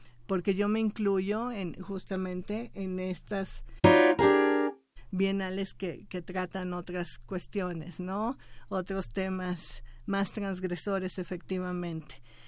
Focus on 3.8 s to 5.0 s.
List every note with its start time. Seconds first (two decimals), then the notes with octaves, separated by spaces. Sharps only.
3.84 D#4 F4 F#4 B4 C#5 D5
4.19 D4 G4 G#4 A#4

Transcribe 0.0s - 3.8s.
porque yo me incluyo en justamente en estas